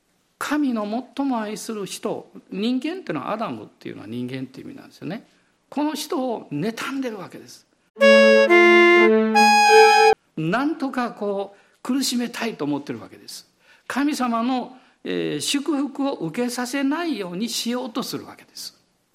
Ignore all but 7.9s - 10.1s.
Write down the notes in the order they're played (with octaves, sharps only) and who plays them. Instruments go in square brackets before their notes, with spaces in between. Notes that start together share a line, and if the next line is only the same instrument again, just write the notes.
[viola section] A3 [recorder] C#5
[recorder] F4
[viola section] A3
[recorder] G#5
[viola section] A4 G5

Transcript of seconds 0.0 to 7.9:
神の最も愛する人人間っていうのはアダムっていうのは人間っていう意味なんですよね。この人を妬んでるわけです。